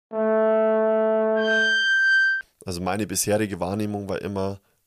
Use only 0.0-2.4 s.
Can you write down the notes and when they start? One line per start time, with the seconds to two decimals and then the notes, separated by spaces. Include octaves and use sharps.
0.13 A3
1.38 G6